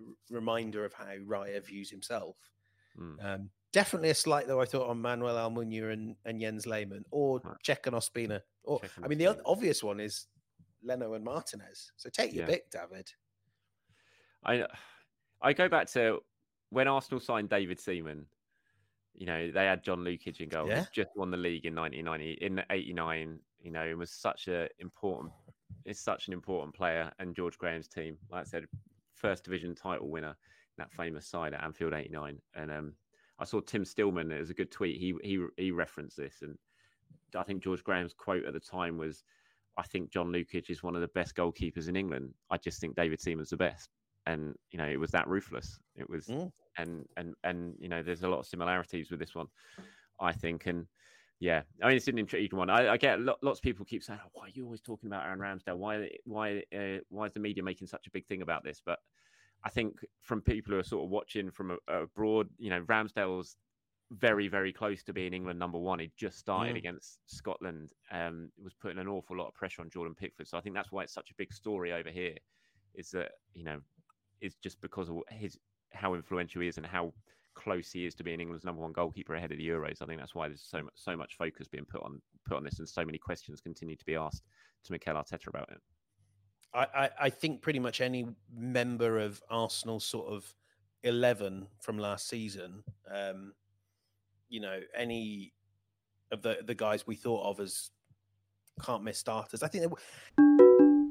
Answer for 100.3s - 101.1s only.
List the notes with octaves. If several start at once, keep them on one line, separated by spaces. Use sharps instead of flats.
D4
F#4 B4
D4